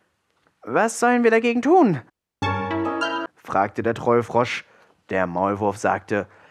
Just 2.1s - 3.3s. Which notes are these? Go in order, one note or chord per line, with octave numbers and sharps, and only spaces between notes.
G2 C#4 A#4 A5 C#6
E4
C#4 D#5 E6
E4 B5 F6 G6